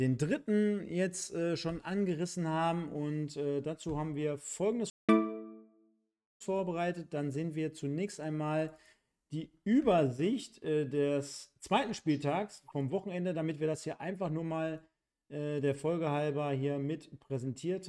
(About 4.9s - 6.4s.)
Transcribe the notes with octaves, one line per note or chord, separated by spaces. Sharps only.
A3 E4 D6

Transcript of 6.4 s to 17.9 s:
vorbereitet. Dann sehen wir zunächst einmal die Übersicht äh, des zweiten Spieltags vom Wochenende, damit wir das hier einfach nur mal äh, der Folge halber hier mit präsentiert